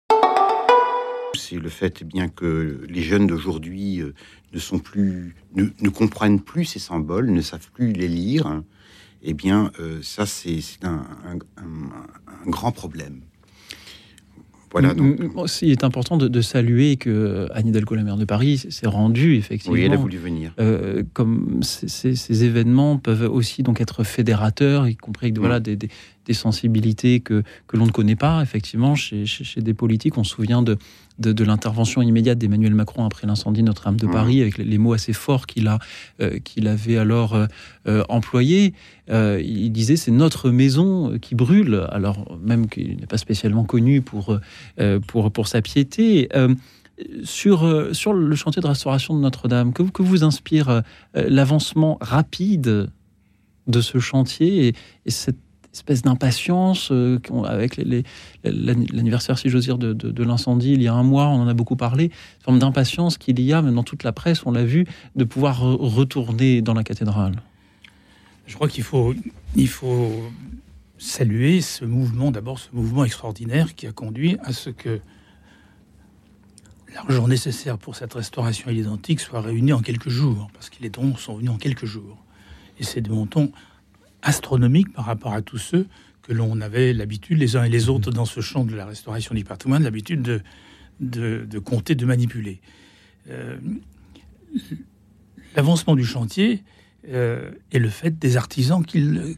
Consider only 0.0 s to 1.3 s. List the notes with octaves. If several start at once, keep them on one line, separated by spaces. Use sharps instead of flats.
A4
F#4
G4
A4
B4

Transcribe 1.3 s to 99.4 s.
c'est le fait eh bien que les jeunes d'aujourd'hui euh, ne, comprennent plus ces symboles, ne savent plus les lire. Eh bien, ça c'est un, grand problème. Voilà, donc. Il est important de, saluer que Anne Hidalgo, la maire de Paris, s'est rendue effectivement. Oui, elle a voulu venir. Euh, comme ces, événements peuvent aussi donc être fédérateurs, y compris avec voilà, des, des sensibilités que, que l'on ne connaît pas, effectivement, chez, chez, des politiques. On se souvient de, de, l'intervention immédiate d'Emmanuel Macron après l'incendie Notre-Dame de Paris, avec les, mots assez forts qu'il a, euh, qu'il avait alors euh, euh, employés. il disait c'est notre maison qui brûle, alors même qu'il n'est pas spécialement connu pour, pour, pour sa piété. sur, sur le chantier de restauration de Notre-Dame, que, que vous inspire l'avancement rapide de ce chantier et, et cette espèce d'impatience euh, avec l'anniversaire, si j'ose dire, de, l'incendie il y a un mois, on en a beaucoup parlé, une forme d'impatience qu'il y a, même dans toute la presse, on l'a vu, de pouvoir retourner dans la cathédrale. Je crois qu'il faut, il faut saluer ce mouvement, d'abord ce mouvement extraordinaire qui a conduit à ce que l'argent nécessaire pour cette restauration identique soit réuni en quelques jours, parce que les dons sont venus en quelques jours. Et des montants astronomique par rapport à tous ceux que l'on avait l'habitude, les uns et les autres, dans ce champ de la restauration du patrimoine, l'habitude de, de, compter, de manipuler. Euh, l'avancement du chantier euh, est le fait des artisans qui,